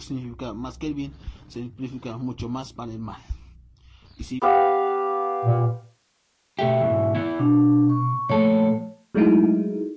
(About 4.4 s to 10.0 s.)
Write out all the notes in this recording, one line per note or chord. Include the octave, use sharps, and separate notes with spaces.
B3 G4 F5
A#2
B2 A3 G4 E5
G#2 B2 E3
E3 B3 E4
B2 D4
C#6
A#2 F3 A3 A4 C#5
F#3 G#3 A3 D#4 E4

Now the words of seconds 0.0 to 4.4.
significa más que el bien, significa mucho más para el mal. Y si